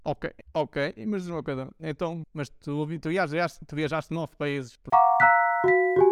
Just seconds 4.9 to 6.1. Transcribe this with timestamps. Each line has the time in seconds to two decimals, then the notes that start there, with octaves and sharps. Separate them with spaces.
4.92 F5 F#5 A#5 C#6 D6
5.20 F5 A#5 E6 F#6 B6
5.64 F#4 F5 B6
5.96 F#4 G4 G#5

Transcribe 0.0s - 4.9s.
Ok, ok, mas uma coisa, então, mas tu, tu, viajaste, tu viajaste nove países por